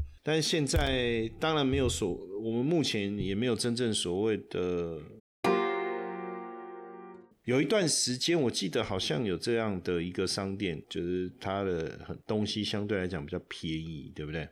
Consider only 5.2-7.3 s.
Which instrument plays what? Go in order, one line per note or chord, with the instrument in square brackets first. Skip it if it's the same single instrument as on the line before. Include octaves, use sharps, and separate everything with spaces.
[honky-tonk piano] F#3 A#3 C5 [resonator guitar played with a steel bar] F4 [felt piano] G4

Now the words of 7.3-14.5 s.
有一段时间，我记得好像有这样的一个商店，就是它的东西相对来讲比较便宜，对不对？